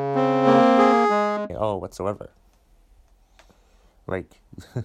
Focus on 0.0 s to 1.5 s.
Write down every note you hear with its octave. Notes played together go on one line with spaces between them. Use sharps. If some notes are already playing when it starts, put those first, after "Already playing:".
Already playing: C#3
C4
A#3
G#4
G#3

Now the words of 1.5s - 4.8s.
at all whatsoever. Like